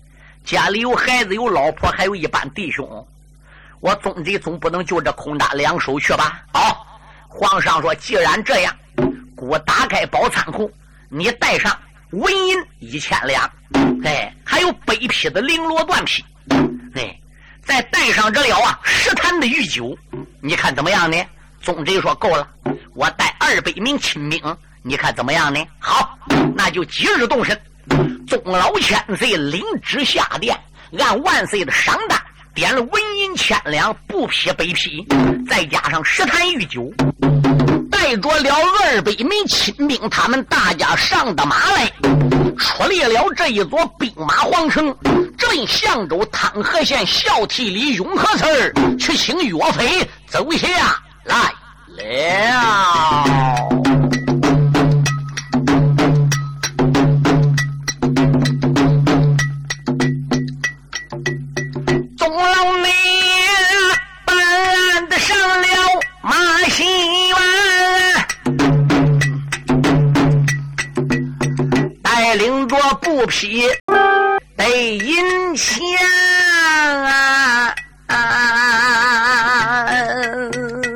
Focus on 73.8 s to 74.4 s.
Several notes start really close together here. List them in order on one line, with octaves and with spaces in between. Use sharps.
G4 G#4 G5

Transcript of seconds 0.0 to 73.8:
家里有孩子，有老婆，还有一班弟兄。我宗贼总不能就这空打两手去吧？”好，皇上说：“既然这样，我打开宝仓库，你带上。”纹银一千两，哎，还有北匹的绫罗缎匹，哎，再带上这了啊，十坛的御酒，你看怎么样呢？宗贼说够了，我带二百名亲兵，你看怎么样呢？好，那就即日动身，宗老千岁领旨下殿，按万岁的赏单。点了纹银千两，布匹北匹，再加上十坛御酒，带着了二百名亲兵，他们大家上的马来，出离了这一座兵马皇城，镇相州汤河县孝悌里永和寺去请岳飞走下来了。得上了马戏园带领着布匹